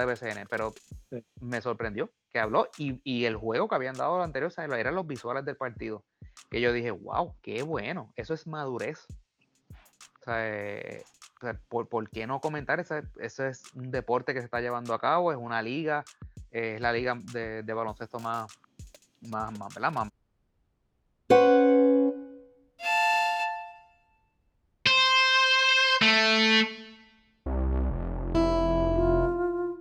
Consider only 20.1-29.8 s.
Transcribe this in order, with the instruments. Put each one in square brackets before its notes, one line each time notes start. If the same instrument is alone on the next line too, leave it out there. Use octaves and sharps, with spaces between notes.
[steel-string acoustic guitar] C#4 B4 C5 F#5
[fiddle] F5 A5
[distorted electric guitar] C5
A3
[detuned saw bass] C2
F1
[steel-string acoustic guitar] E4
[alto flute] F4